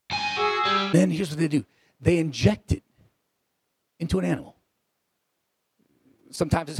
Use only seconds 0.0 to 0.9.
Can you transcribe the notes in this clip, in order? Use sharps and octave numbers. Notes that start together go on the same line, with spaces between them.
G2 G#5
F#4 G#4 E6
G3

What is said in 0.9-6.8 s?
then here's what they do: they inject it into an animal. Sometimes it's